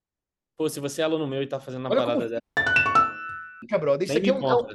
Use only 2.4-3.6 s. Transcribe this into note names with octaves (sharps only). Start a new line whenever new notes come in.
A6
F#6
E7
C#6
E6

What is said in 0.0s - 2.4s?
Pô, se você é aluno meu e tá fazendo uma Olha parada dessa.